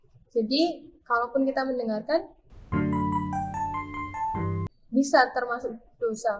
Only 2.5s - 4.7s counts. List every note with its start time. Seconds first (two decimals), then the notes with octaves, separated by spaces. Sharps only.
2.72 F#2 D3 F#3 A3 D4 C6
2.93 B5
3.12 B5
3.33 G5
3.54 A5
3.74 C6
3.94 C6
4.14 A5
4.34 G2 E3 G3 C6